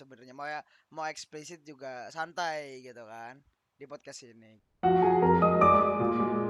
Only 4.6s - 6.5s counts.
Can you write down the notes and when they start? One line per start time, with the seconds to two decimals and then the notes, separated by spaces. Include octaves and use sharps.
4.83 F3 F#4 F#5
5.02 F3 G#4 G#5
5.22 F2 A#4 A#5
5.42 G#3 D#5 D#6
5.61 G#3 D5 D6
5.80 G#3
6.00 A#2
6.20 G#3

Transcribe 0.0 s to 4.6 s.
sebenarnya. Mau ya mau eksplisit juga santai gitu kan di podcast ini